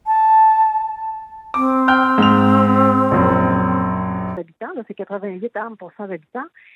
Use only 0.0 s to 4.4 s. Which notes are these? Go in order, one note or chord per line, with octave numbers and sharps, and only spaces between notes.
A5
C4 D6
G5 F6 G6
G#2 F7
A#1 F#2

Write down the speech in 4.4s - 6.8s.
habitants. C'est 88 armes pour 100 habitants.